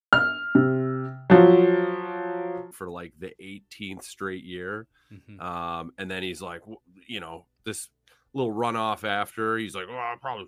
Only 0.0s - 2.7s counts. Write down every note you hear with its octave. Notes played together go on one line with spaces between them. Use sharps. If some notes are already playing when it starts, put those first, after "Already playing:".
F6
C3
F3 F#3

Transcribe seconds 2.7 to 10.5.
for like the 18th straight year. Mhm. Um, and then he's like, you know, this little runoff after. He's like, oh, I probably